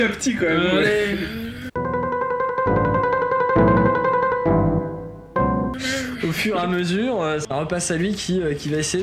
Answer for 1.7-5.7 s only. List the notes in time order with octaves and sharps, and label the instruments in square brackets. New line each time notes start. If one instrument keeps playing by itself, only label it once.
[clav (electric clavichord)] E2 B2 F#3 B4
C5
B4
C5
B4
C5
B4
C5
B4
C5
A1 G2 D3 F3 B4
C5
B4
C5
B4
C5
B4
C5
B4
C5
B1 A2 E3 B4
C5
B4
C5
B4
C5
B4
C5
B4
G#1 G2 E3
C#2 B2 F#3 C5